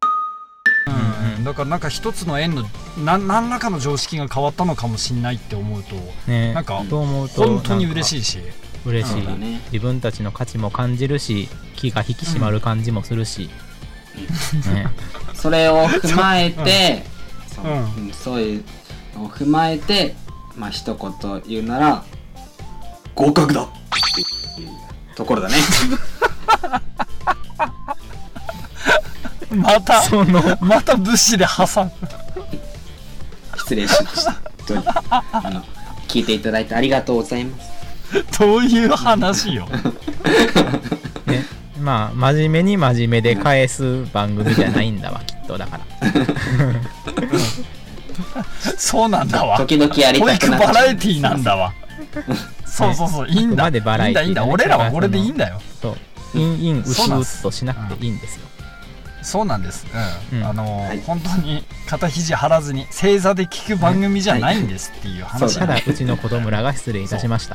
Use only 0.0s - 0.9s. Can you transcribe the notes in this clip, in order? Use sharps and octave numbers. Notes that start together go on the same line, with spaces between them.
D#6
A6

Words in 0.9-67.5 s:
うんだからなんか一つの園のな何らかの常識が変わったのかもしんないって思うとうん。ね。なんかそう思うと、本当に嬉しい。いし嬉しいね。自分たちの価値も感じるし、気が引き締まる感じもするし。ね。それを踏まえて、そのうんうんそういうのを踏まえて、まあ一言言うなら、合格だっていうところだね。またその、また武士で挟む失礼しました。本当に。あの、聞いていただいてありがとうございます。どういう話よね。まあ、真面目に真面目で返す番組じゃないんだわ、 きっと。だから。そうなんだわ時々やり保育たくバラエティーなんだわそうそうそういいんだでバラエティーいいんだいいんだね俺らはこれでいいんだよそう。インイン、ウスウスとしなくていいんですよ。そうなんですうん、うんあのーはい本当に肩肘張らずに正座で聞く番組じゃないんですっていう話ただ、うちの子供らが失礼いたしました。